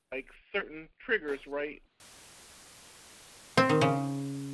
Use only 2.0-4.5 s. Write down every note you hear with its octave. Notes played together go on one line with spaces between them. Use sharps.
C4
D#3
C#3